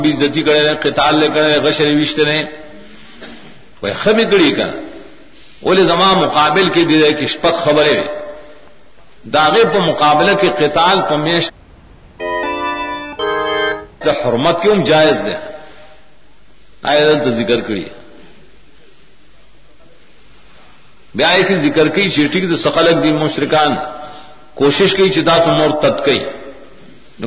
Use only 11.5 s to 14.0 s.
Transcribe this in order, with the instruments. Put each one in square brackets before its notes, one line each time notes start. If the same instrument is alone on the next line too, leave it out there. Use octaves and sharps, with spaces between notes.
[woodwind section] F2 B5 [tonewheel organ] D#5
[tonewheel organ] D4 A5
[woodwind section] D#3 G#4 [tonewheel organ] A4 C6 G6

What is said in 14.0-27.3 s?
تو حرمت کیوں جائز ہے آئے تو ذکر کری۔ بیائے کی ذکر کی چیٹی کی تو سخلق دی مشرکان کوشش کی چتا سمور تت کئی۔ نو